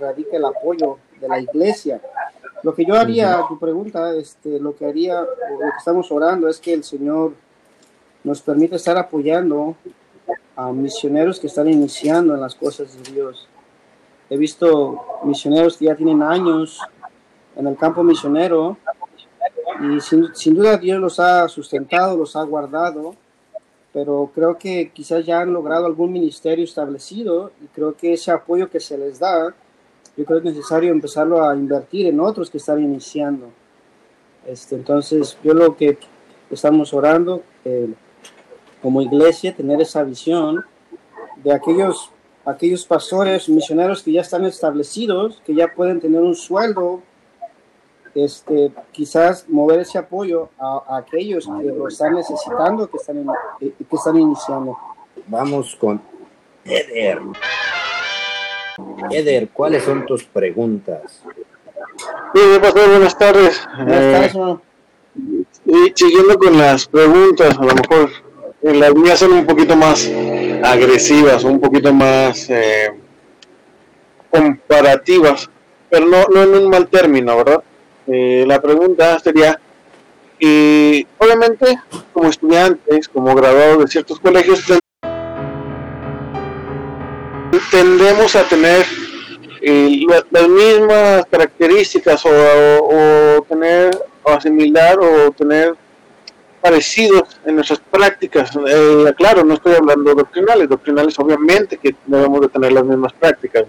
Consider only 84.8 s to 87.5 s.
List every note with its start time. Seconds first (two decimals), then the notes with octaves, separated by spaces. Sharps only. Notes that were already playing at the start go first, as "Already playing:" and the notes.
85.03 E1 E4 E5
85.36 D2 C#3
85.69 E1
86.02 D2 C#3
86.34 E1 G4 G5
86.67 D2 C#3
87.00 E1
87.34 C#3